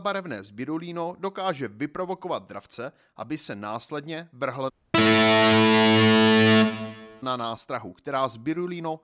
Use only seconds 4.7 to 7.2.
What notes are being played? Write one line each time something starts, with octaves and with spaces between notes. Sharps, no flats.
A3 E4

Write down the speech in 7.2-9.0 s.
na nástrahu, která zbirulíno